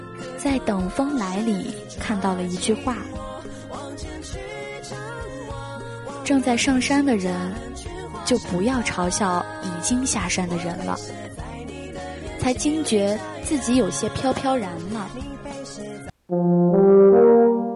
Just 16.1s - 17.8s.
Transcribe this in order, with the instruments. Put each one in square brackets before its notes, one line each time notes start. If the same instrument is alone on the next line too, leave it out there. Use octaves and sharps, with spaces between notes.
[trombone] F3
G3
A#3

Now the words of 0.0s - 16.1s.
在《等风来》里看到了一句话。正在上山的人，就不要嘲笑已经下山的人了。才惊觉自己有些飘飘然了。